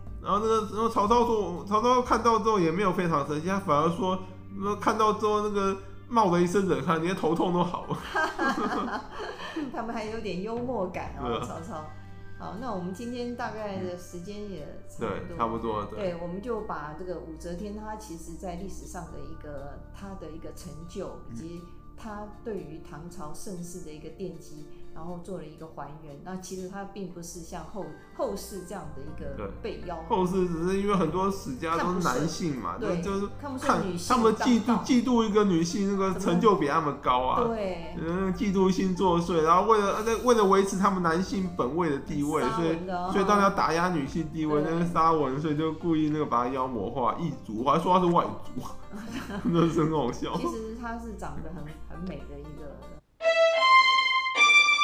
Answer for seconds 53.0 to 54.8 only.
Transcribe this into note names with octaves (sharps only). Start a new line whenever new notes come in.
E5
C6
D6